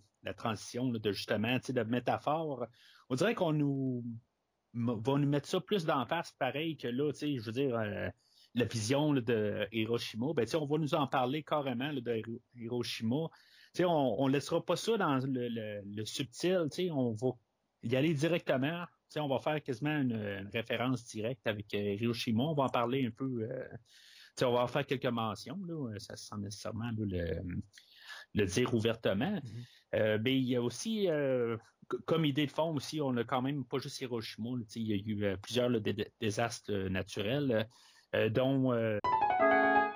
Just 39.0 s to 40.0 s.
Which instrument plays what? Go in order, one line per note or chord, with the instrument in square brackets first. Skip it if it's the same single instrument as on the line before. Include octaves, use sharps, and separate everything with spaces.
[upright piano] B5
A5
G#5
F#5
[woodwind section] A3 C#4 G#4 [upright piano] E5
[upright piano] F#5
F#5
G#5